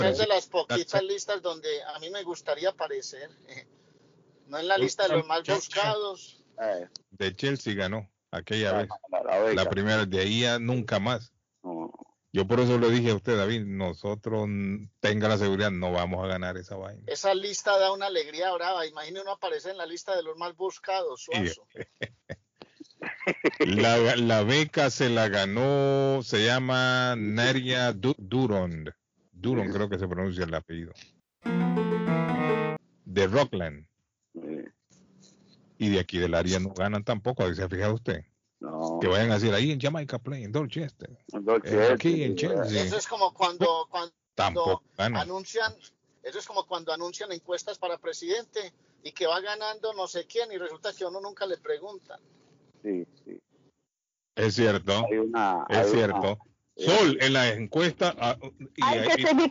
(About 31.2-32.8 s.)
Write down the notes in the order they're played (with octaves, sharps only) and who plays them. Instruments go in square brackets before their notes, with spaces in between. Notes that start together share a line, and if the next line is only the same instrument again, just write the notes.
[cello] F3 [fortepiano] A#3
[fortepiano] B3
A3
A3
[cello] E3 [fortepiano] A#3
[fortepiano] B3
[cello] D#3
[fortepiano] A3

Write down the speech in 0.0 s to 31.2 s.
Es de las poquitas listas donde a mí me gustaría aparecer. eh, No en la lista de los más buscados. de Chelsea ganó aquella La- vez. la- primera, de ahí a nunca más. Yo por eso le dije a usted, David, nosotros tenga la seguridad, no vamos a ganar esa vaina. Esa lista da una alegría brava. Imagine uno aparecer en la lista de los más buscados. Suazo. La, la beca se la ganó, se llama Naria Du- Duron. Duron creo que se pronuncia el apellido.